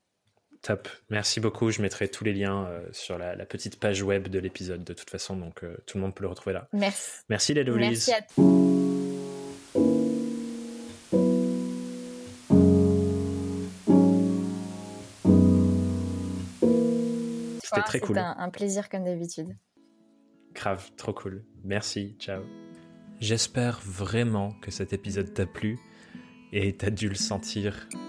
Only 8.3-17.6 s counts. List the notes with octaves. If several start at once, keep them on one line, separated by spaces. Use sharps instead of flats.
C#3 F#3 C#4 E4
D#3 A#3 C#4 E4 B4
F#3 B3 E4 B4
F#2 C#3 G#3
G#2 F#3 C#4 G#4
F#2 D#3 G#3 B3
E3 A#3 E4 B4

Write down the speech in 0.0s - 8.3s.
Top, merci beaucoup. Je mettrai tous les liens euh, sur la, petite page web de l'épisode de toute façon, donc euh, tout le monde peut le retrouver là. Merci. Merci Lélo Merci à toi.